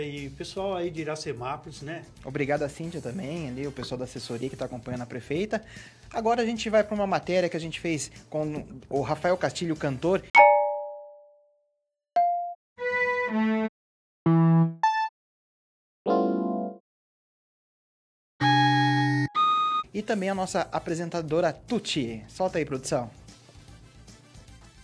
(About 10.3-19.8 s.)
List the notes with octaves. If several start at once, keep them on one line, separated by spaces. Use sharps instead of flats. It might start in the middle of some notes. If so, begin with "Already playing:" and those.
D5 G#5 A#5 C#7
F5
B4
A3
E3
A5
G3 A3 B3 C#4 E4 F4
C3 D4 G#5 A#6
D#6